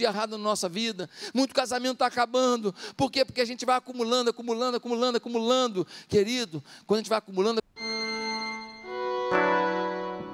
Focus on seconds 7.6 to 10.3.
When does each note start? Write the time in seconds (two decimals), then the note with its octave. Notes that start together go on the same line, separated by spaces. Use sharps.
7.79 A3 C7
8.87 F#4 B4
9.31 F#3 D4 E4